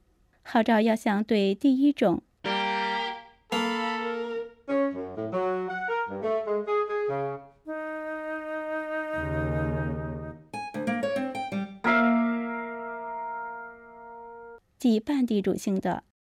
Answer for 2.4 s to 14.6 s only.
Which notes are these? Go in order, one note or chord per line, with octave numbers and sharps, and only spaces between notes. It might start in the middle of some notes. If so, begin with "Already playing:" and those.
G3 A#3 G4
A#3 A4 F5 B5
A#4
C#4
F#2
A2
F#3
F#5
A#4
G2
A3
G#3
G#4
G#4
C#3
D#4
D#2 C#3
G#5
D2
A#3
C#5
C4
G5
G3
A#3 A#4 E5 F5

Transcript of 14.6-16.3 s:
即半地主性的、